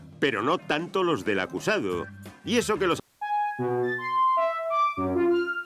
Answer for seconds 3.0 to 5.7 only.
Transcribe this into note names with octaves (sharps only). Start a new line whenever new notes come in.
G#5
B2
A6
C6
E5
D6
F#2
F4
F6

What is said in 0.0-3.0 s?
pero no tanto los del acusado. Y eso que los